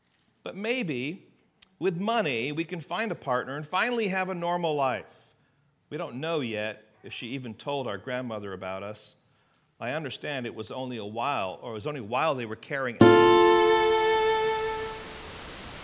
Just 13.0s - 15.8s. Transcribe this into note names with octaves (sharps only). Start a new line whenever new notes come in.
F4 A4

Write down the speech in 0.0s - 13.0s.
But maybe with money, we can find a partner and finally have a normal life. We don't know yet if she even told our grandmother about us. I understand it was only a while, or it was only while they were carrying